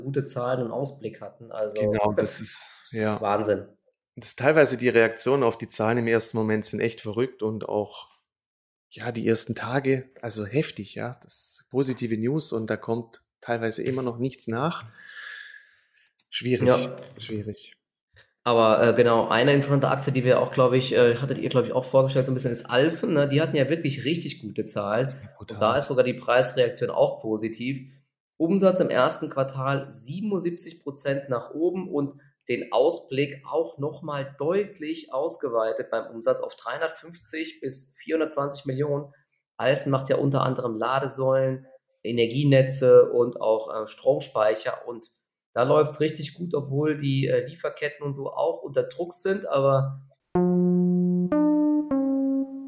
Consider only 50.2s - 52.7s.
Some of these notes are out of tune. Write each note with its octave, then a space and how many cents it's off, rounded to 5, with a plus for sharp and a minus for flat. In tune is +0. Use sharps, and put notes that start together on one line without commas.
F3 +40
D4 +35
C#4 -45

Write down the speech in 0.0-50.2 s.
gute Zahlen und Ausblick hatten. Also, genau, das ist, das ja. ist Wahnsinn. Das ist teilweise die Reaktionen auf die Zahlen im ersten Moment sind echt verrückt und auch, ja, die ersten Tage, also heftig, ja. Das ist positive News und da kommt teilweise immer noch nichts nach. Schwierig, ja. schwierig. Aber äh, genau, eine interessante Aktie, die wir auch, glaube ich, äh, hattet ihr, glaube ich, auch vorgestellt, so ein bisschen ist Alphen. Ne? Die hatten ja wirklich richtig gute Zahlen. Und da ist sogar die Preisreaktion auch positiv. Umsatz im ersten Quartal 77 Prozent nach oben und den Ausblick auch nochmal deutlich ausgeweitet beim Umsatz auf 350 bis 420 Millionen. Alphen macht ja unter anderem Ladesäulen, Energienetze und auch äh, Stromspeicher und Da läuft es richtig gut, obwohl die äh, Lieferketten und so auch unter Druck sind, aber